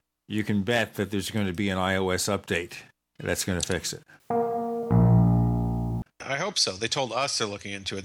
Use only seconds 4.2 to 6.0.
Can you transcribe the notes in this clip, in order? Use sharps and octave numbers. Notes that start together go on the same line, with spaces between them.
A#3
A#1